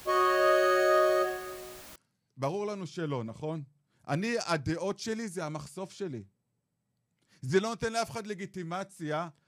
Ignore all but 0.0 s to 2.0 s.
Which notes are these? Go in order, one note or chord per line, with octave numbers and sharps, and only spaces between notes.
F#4 C#5 D#5